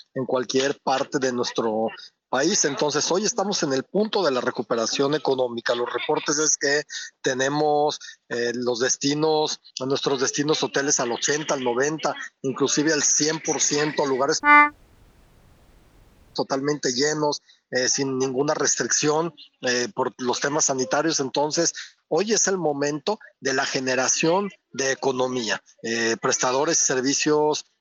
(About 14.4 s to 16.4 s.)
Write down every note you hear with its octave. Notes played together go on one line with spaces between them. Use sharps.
D4